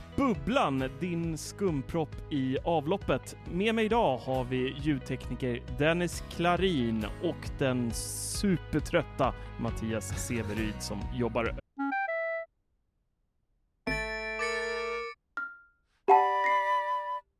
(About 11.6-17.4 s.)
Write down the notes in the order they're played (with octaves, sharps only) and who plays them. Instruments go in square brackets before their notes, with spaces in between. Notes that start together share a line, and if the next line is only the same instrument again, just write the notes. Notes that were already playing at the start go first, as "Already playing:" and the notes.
[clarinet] C#4
G5
E5
[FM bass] G#1 [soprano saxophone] A3 [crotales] A6 D7
[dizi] A#4 [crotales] D6 A6 C#7
[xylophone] F6
[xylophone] G4 F#5 A5 [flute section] D5 B5
[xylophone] A#6 C7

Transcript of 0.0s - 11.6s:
Bubblan, din skumpropp i avloppet. Med mig idag har vi ljudtekniker Dennis Klarin och den supertrötta Mattias Severyd som jobbar